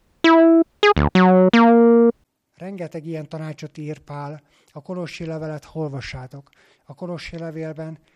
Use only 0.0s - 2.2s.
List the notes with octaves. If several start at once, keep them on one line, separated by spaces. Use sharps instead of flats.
E4
G#4
D2
F#3
A#3